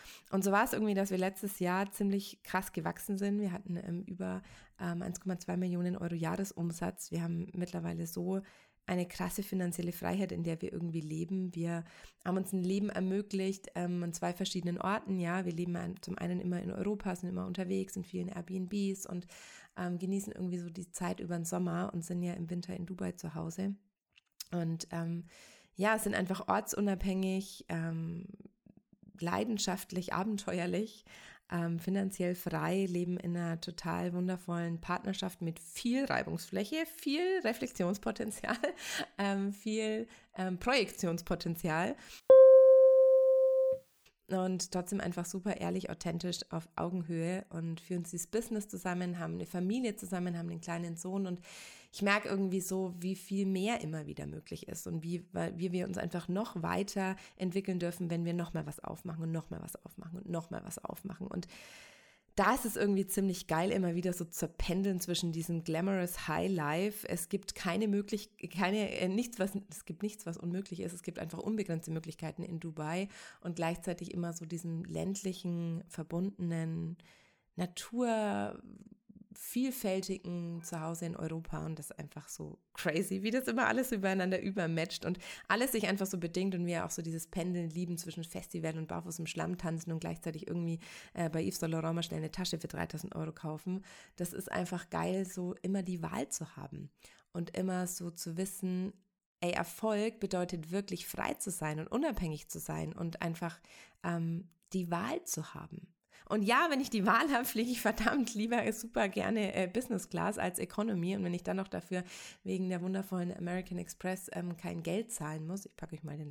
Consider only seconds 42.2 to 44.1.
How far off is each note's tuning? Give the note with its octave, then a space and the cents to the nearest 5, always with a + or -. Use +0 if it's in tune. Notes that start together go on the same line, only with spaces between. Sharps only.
C5 +10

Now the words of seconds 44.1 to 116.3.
und trotzdem einfach super ehrlich, authentisch auf Augenhöhe und führen sie das Business zusammen, haben eine Familie zusammen, haben einen kleinen Sohn und ich merke irgendwie so, wie viel mehr immer wieder möglich ist und wie, wie wir uns einfach noch weiter entwickeln dürfen, wenn wir noch mal was aufmachen und noch mal was aufmachen und noch mal was aufmachen und da ist es irgendwie ziemlich geil, immer wieder so zu pendeln zwischen diesem glamorous High Life. Es gibt keine Möglichkeit, keine, äh, nichts, was, es gibt nichts, was unmöglich ist. Es gibt einfach unbegrenzte Möglichkeiten in Dubai und gleichzeitig immer so diesen ländlichen, verbundenen Natur, vielfältigen Zuhause in Europa und das ist einfach so crazy, wie das immer alles übereinander übermatcht und alles sich einfach so bedingt und wir auch so dieses Pendeln lieben zwischen Festival und barfuß im Schlamm tanzen und gleichzeitig irgendwie äh, bei Yves Saint Laurent mal schnell eine Tasche für 3000 Euro kaufen. Das ist einfach geil, so immer die Wahl zu haben und immer so zu wissen, ey, Erfolg bedeutet wirklich frei zu sein und unabhängig zu sein und einfach ähm, die Wahl zu haben. Und ja, wenn ich die Wahl habe, fliege ich verdammt lieber super gerne äh, Business Class als Economy. Und wenn ich dann noch dafür wegen der wundervollen American Express ähm, kein Geld zahlen muss, ich packe euch mal den